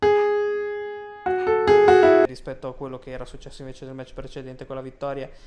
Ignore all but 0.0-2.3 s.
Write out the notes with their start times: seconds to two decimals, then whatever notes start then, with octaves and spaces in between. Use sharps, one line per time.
0.02 G#4
1.26 F#4
1.47 A4
1.68 G#4
1.88 F#4
2.03 E4